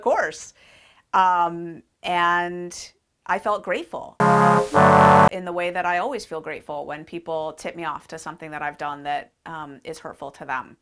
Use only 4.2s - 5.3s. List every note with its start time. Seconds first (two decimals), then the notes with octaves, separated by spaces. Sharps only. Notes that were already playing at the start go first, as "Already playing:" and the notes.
Already playing: C#3 F3 G#3
4.73 G2 D3 F#3 A3